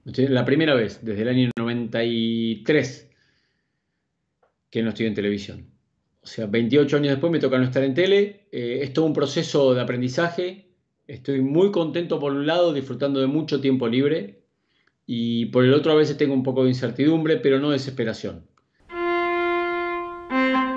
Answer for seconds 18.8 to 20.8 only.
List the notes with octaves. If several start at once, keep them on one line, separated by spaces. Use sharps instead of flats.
F4
C4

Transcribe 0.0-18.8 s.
La primera vez, desde el año 93, que no estoy en televisión. O sea, 28 años después me toca no estar en tele. Eh, es todo un proceso de aprendizaje. Estoy muy contento por un lado, disfrutando de mucho tiempo libre y por el otro a veces tengo un poco de incertidumbre, pero no desesperación.